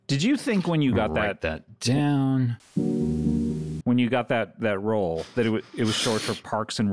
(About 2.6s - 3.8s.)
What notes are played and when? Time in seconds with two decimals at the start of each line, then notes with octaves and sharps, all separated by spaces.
2.76 D3 F#3 A#3
3.00 D#2
3.24 D3 F#3 A#3
3.48 D#2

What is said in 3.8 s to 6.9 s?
when you got that that role that it, w- it was short for Parks and